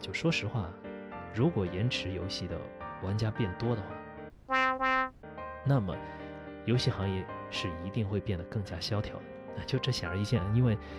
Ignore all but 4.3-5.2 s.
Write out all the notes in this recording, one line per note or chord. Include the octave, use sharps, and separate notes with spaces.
C4
C4